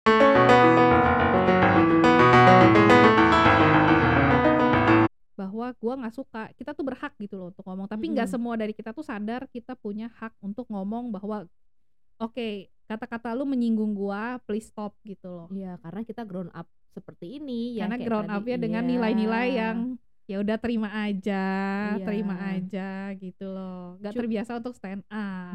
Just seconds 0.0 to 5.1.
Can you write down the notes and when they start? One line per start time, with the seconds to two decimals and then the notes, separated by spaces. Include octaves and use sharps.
0.06 A3
0.20 C#4
0.35 B2
0.49 B3
0.62 E3
0.77 B3
0.91 F#1
1.05 F#1
1.19 F#1
1.33 F#3
1.48 F#3
1.62 G#1
1.76 E3
1.90 E3
2.04 B3
2.19 B2
2.33 B2
2.47 F#3
2.61 A2
2.75 G#3
2.90 B3
3.04 A3
3.17 E2
3.32 E4
3.45 G#1
3.60 D#3
3.74 G#1
3.88 E2
4.02 E1
4.16 C#3
4.31 B3
4.44 D#4
4.59 B3
4.73 A1
4.88 A2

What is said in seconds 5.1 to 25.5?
bahwa gua nggak suka. Kita tuh berhak gitu loh untuk ngomong. Tapi nggak Mm-mm. semua dari kita tuh sadar kita punya hak untuk ngomong bahwa oke kata-kata lu menyinggung gua please stop gitu loh. Iya karena kita grown up seperti ini yang karena tadi, up ya dengan iya. nilai-nilai yang ya udah terima aja Iya. terima aja gitu loh. Nggak terbiasa untuk stand up.